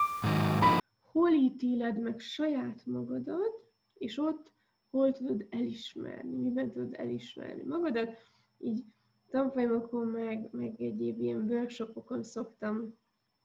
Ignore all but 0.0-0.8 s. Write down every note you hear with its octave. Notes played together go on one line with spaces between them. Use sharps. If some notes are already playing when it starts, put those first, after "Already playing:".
Already playing: D6
G#2 D#3 F#3
D3 F3 A#3 D#4 B5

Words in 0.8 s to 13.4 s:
hol ítéled meg saját magadat, és ott hol tudod elismerni, miben tudod elismerni magadat. Így tanfolyamokon, meg, meg egyéb ilyen workshopokon szoktam